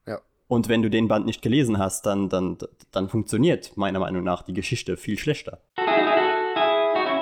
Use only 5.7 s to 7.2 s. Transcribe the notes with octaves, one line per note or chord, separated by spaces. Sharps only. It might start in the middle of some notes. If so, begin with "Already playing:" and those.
F#4 A4
E4 G#4
D#4 F#4
E4 G#4
F#4 A4
E4 G#4
D#4 F#4
C#4 E4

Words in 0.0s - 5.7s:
Und wenn du den Band nicht gelesen hast, dann, dann, dann funktioniert meiner Meinung nach die Geschichte viel schlechter.